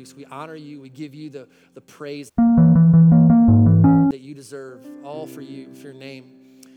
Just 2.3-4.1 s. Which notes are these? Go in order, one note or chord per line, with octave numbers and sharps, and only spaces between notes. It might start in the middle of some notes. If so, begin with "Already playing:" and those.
A#3
E3
E3
E3
A#3
A#3
G#2
E3
C#4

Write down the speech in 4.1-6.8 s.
that you deserve, all for you, for your name.